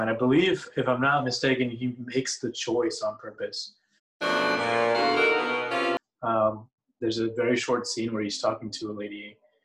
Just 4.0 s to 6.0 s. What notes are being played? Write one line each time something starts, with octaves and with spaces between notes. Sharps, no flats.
F#2 B2 F3 A3 D4
A#2
E2 D3 F#4 F5
D#4 F#4 A4 A#4
B2
C3 C#4 F4